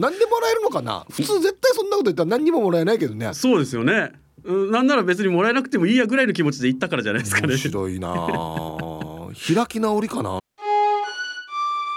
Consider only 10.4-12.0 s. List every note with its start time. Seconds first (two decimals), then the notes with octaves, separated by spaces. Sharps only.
10.61 G#4
11.05 F#6
11.50 D6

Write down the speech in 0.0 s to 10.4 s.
何でもらえるのかな？普通絶対そんなこと言ったら何にももらえないけどね。そうですよね。なんなら別にもらえなくてもいいやぐらいの気持ちで言ったからじゃないですかね。面白いな。開き直りかな？